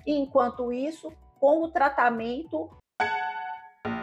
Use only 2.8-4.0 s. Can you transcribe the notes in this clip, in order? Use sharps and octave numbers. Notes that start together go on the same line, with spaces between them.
F#5 A5 G#6 C#7
A#1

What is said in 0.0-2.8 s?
E, enquanto isso, com o tratamento